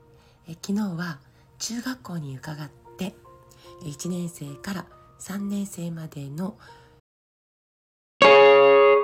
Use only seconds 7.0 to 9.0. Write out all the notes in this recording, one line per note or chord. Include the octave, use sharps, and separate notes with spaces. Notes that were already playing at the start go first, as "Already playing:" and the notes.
G#4 C#5